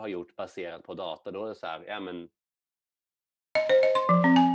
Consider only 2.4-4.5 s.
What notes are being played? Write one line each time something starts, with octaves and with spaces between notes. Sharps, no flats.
D#5
C5
D#5
C6
F3
C4
G#5